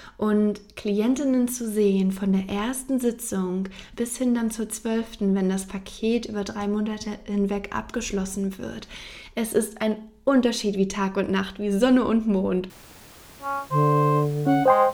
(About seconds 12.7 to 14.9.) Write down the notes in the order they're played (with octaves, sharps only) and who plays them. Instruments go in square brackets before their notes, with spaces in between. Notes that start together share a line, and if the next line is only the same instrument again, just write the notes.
[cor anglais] C#4
[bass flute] D3 [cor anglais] C5
[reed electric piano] C#4 [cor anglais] F#5
[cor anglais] G#3 [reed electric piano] C5 G5 C6